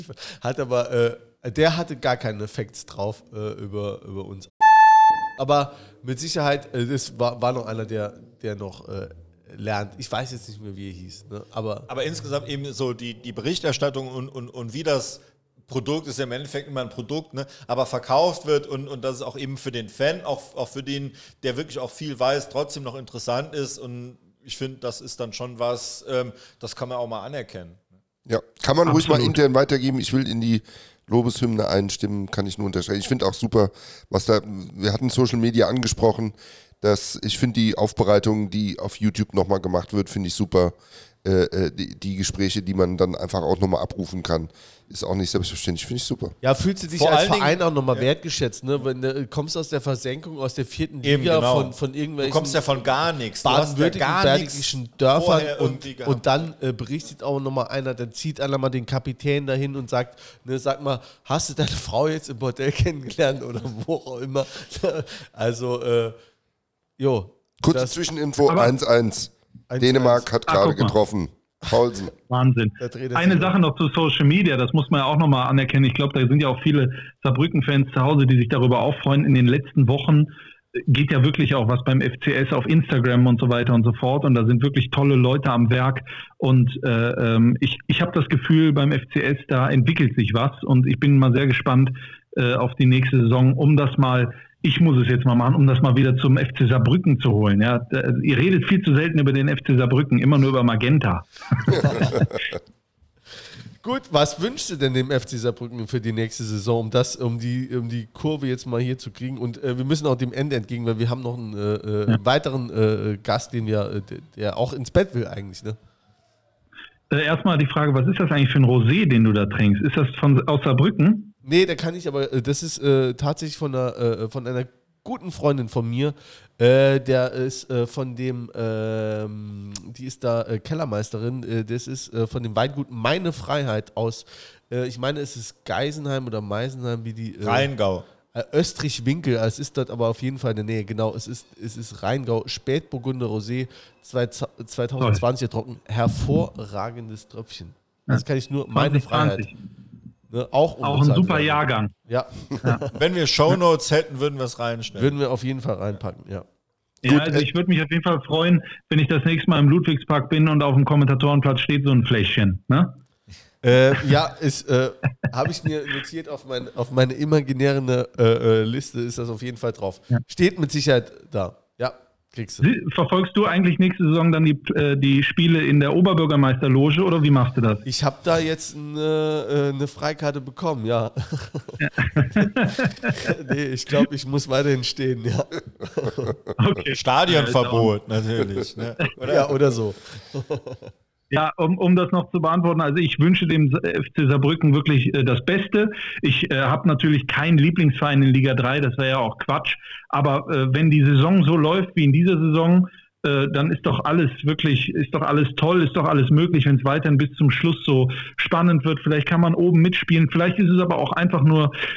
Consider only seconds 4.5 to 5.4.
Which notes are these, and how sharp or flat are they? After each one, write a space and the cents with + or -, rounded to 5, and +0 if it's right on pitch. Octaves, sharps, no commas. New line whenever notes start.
A5 -10